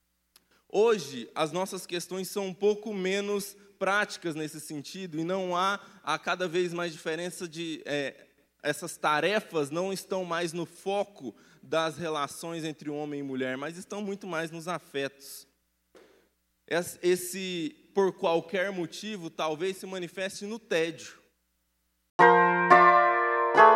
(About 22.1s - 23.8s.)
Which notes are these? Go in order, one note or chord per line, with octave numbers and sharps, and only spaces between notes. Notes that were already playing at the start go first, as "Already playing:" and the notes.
F3 A#4 C5
F4 D5 E5
A3 G#4 B4 B5